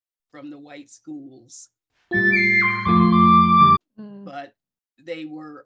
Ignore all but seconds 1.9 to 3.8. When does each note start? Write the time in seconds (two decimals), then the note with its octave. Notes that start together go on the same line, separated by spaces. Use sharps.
2.11 A2 G3 F4 A6
2.32 D7
2.36 C7
2.61 C6
2.85 F2 F3 A3 F4 D6
2.99 C6
3.12 D6
3.60 D3 G3